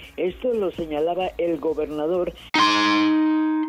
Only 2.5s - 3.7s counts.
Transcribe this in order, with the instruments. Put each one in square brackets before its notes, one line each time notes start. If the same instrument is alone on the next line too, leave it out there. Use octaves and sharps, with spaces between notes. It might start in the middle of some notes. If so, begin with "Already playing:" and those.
[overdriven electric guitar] D#4 C6